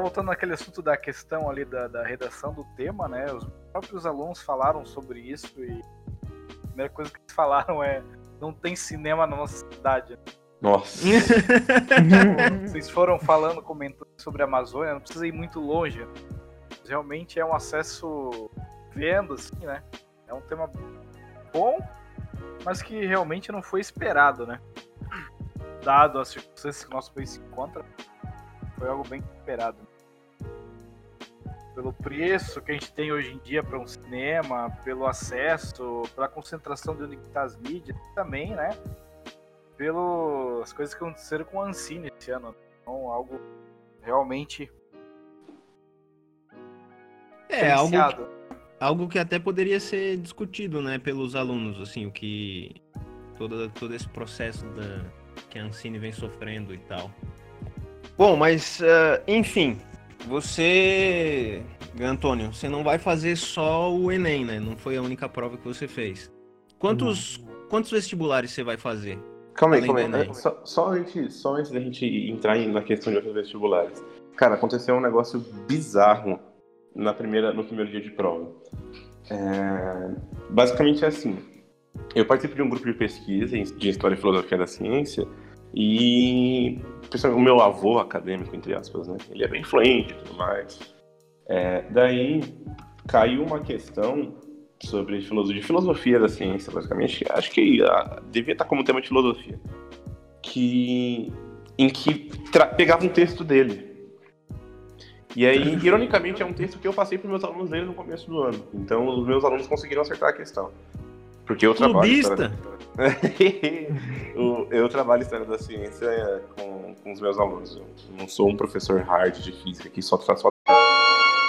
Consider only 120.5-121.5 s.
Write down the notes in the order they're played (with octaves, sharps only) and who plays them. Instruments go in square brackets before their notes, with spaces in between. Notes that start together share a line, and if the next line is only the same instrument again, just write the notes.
[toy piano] A#4 D5 G#5 [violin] C#6 F6